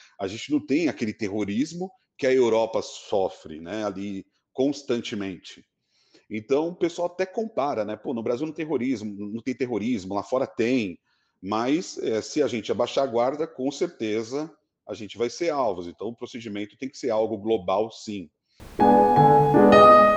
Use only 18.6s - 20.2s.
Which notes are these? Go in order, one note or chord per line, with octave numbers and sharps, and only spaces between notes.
G#3 B3 D4 G#5
D3 G#5
G#3 B3 D4
D#5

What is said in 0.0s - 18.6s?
a gente não tem aquele terrorismo que a Europa sofre, né, ali constantemente. Então o pessoal até compara, né? Pô, no Brasil não tem terrorismo, não tem terrorismo, lá fora tem, mas é, se a gente abaixar a guarda, com certeza a gente vai ser alvos. Então o procedimento tem que ser algo global, sim.